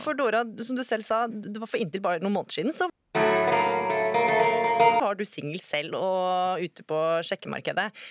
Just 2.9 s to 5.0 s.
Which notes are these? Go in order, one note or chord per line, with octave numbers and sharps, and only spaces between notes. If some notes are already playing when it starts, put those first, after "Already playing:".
A2 F#3 A3
B3
A#3
A3
A#3
A3
A#3
A#3
A#3